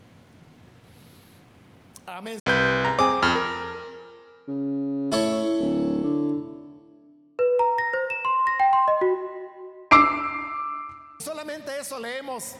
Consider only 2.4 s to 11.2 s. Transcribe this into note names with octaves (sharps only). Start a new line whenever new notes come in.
C2 B4 G6
A#5
C4 G#4 D6
F2 F6
A#4
C#3
A2 E4 A4 C#5
D1
D3
B4
A#5
A#6
C5
E7
C6
A#6
G5
C6
D#5
F#4
D6 E6 C7 D7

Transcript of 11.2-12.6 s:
Solamente eso leemos.